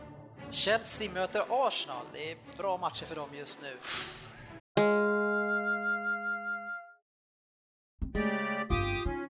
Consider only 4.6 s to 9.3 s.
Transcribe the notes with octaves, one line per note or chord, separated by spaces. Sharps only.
G#3 F5
C4
C#3 G#3 A3 G4 D5
G1 F2 F4 G4 D6 D#6
D#3 C#4